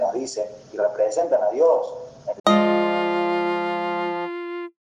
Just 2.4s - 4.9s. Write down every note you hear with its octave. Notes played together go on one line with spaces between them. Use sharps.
F3 G#3 F4 D5 D#5